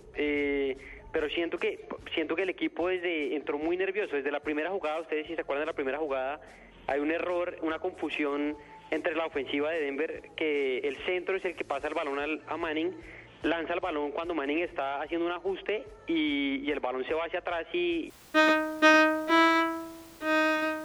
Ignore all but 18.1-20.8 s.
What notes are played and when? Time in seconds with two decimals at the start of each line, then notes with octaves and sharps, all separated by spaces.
18.35 D#4
18.82 D#4
19.29 E4
20.23 D#4